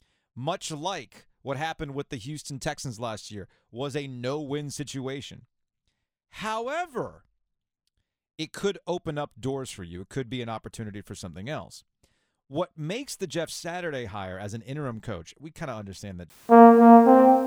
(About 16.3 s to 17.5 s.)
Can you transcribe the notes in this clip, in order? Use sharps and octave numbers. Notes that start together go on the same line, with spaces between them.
A#3
A#3
C4